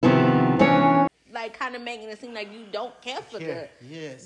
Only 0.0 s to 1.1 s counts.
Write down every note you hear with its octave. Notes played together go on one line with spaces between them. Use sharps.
C3 D#3 F3 B3 E4
E3 C#4 D4 C#5